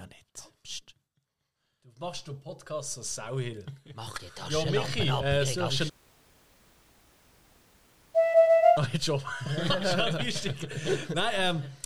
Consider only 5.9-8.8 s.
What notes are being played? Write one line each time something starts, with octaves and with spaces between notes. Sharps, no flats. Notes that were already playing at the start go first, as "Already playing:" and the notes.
E5
E5
E5
F5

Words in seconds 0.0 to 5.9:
ja nicht. Psst. Du machst du Podcast so Sauhill. Mach die Ja, Taschenlampen Michi, ab. äh, krieg suchst einen